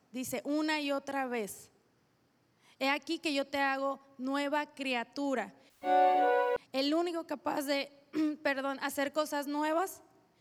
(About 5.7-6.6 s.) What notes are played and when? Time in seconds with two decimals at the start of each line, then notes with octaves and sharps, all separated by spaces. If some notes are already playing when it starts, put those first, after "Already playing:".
5.83 D4 F#4 C#5 F#5
6.15 B4 C#5